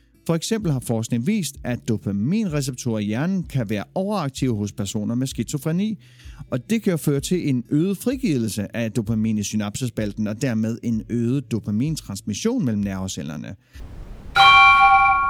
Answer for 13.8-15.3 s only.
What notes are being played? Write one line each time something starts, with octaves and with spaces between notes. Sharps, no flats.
G5 C#6 F6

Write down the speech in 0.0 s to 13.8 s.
For eksempel har forskning vist, at dopaminreceptorer i hjernen kan være overaktive hos personer med skizofreni, og det kan føre til en øget frigivelse af dopamin i synapsespalten, og dermed en øget dopamintransmission mellem nervecellerne.